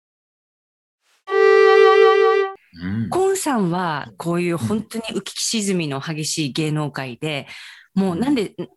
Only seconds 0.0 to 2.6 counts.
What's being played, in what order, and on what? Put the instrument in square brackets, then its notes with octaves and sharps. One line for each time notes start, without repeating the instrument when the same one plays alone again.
[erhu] G4 [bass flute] A4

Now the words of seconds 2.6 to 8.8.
うん。コンさんは、こういう本当に浮き沈みの激しい芸能界で、もうなんで、